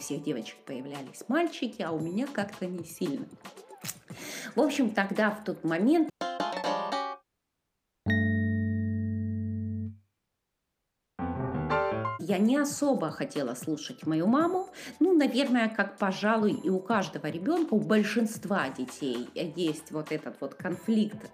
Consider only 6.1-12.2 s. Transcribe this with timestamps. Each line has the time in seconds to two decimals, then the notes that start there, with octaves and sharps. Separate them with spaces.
6.21 C4 F4
6.40 G#3 A3 F4
6.52 F#3 A5
6.64 F3 G3 G#3 D4 C#5
6.92 C#4 F#4 G4
8.06 G2 A3 A#6
11.19 F2 B3
11.35 E1 C3
11.51 D#2 B3
11.70 G4 A4 D5 A5 C6 F6
11.91 A2
12.05 C6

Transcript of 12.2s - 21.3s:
я не особо хотела слушать мою маму. Ну, наверное, как, пожалуй, и у каждого ребенка, у большинства детей есть вот этот вот конфликт,